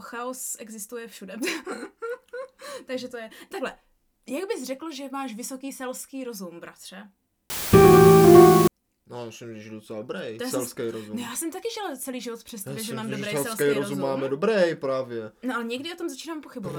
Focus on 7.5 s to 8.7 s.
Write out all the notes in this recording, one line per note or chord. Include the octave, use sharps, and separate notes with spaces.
A2 E3 G#3 G4
F#4
G4
F4
F#4